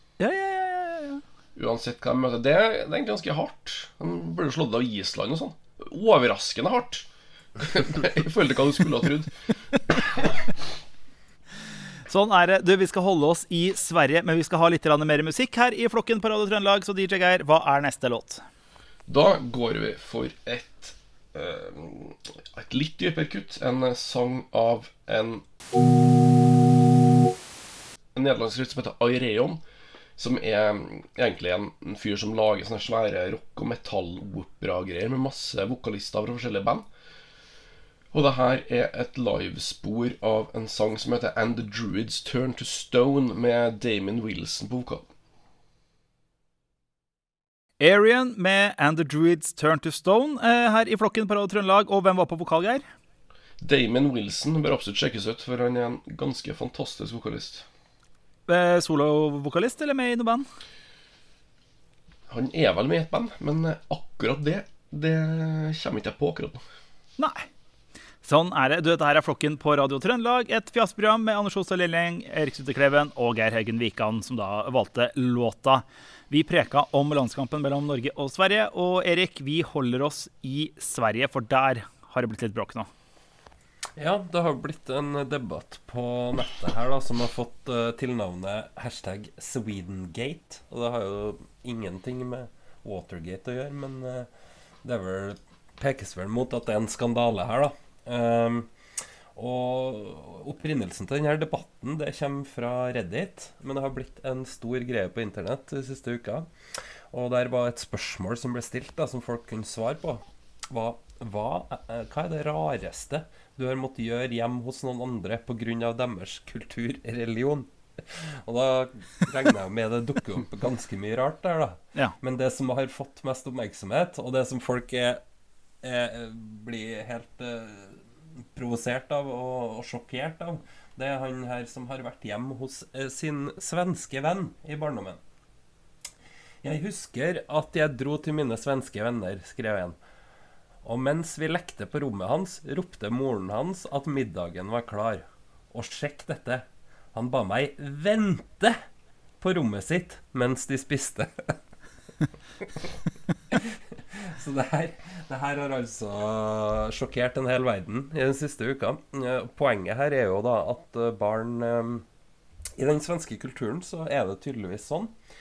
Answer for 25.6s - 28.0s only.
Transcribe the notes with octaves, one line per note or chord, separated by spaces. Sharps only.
B2 D#3 B3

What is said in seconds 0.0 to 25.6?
Ja, ja, ja, ja, ja. Uansett hva jeg møter. Det, det er egentlig ganske hardt. De burde slått av Island og sånn. Overraskende hardt. I forhold til hva du skulle ha trodd. Sånn er det. Du, Vi skal holde oss i Sverige, men vi skal ha litt mer musikk her i flokken på Radio Trøndelag. Så DJ Geir, hva er neste låt? Da går vi for et eh, Et litt dypere kutt. En sang av en,